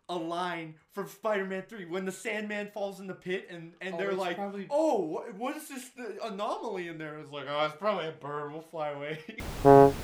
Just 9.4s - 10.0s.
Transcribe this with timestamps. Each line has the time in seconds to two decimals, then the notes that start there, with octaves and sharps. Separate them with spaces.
9.65 C#3